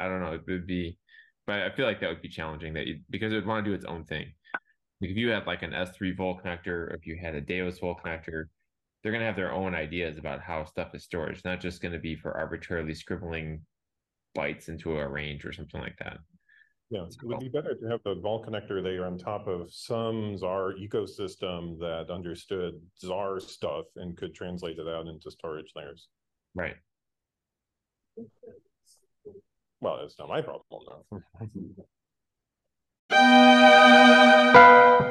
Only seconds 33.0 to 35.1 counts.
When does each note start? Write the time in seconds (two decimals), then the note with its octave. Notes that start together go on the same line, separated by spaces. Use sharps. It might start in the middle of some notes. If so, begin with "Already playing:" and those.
33.12 B3 D#5 G5
34.54 B4 F5